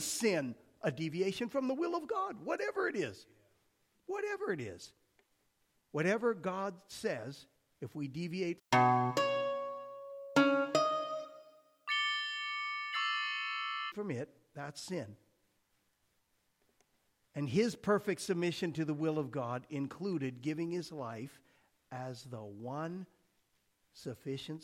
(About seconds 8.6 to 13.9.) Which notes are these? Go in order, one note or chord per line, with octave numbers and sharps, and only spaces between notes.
B2
C#5
C#4
D#5
D6 A6 C#7 G7
C#6 D6 E6 A6 C7 F#7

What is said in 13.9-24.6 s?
from it, that's sin. And his perfect submission to the will of God included giving his life as the one sufficient